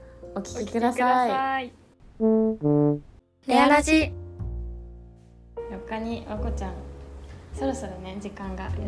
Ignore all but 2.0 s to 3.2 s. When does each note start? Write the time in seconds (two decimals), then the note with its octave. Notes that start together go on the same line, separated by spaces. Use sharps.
2.21 A3
2.63 D3